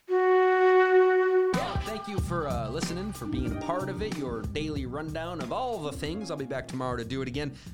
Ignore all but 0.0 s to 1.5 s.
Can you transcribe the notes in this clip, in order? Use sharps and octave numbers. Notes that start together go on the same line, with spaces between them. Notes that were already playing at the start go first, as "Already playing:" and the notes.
F#4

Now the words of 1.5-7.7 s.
Yeah, thank you for uh, listening, for being a part of it, your daily rundown of all the things. I'll be back tomorrow to do it again.